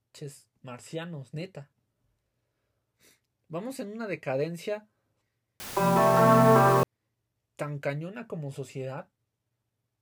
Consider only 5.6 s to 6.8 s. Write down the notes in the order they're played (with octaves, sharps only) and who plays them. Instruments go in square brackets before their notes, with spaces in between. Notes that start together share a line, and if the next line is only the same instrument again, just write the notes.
[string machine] C3 F3 A#3 [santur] G3 G4
[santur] A3 A4
A3 A4
G3 G4